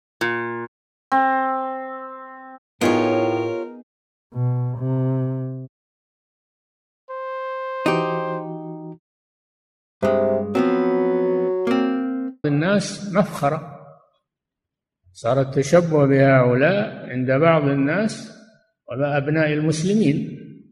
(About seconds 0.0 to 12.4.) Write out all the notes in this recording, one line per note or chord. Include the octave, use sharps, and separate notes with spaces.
A#2
C4
A2 B3 D#4 F4 G4 G#4 A#4 C#5
B2
C3
C5
E3 D#4 F#4 G4
G2 C3 G#3
F3 F#3 B3 C4
A#3 C4